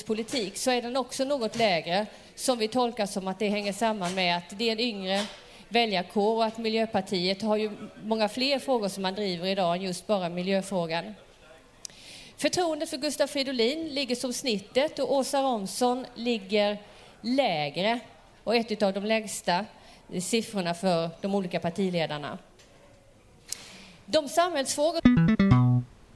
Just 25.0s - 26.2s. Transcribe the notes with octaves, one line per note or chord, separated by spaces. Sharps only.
B3
E3
A3
G3
B2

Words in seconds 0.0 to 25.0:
politik så är den också något lägre som vi tolkar som att det hänger samman med att det är en yngre väljarkår och att Miljöpartiet har ju många fler frågor som man driver idag än just bara miljöfrågan. Förtroendet för Gustav Fridolin ligger som snittet och Åsa Romson ligger lägre och ett av de lägsta siffrorna för de olika partiledarna. De samhällsfrågor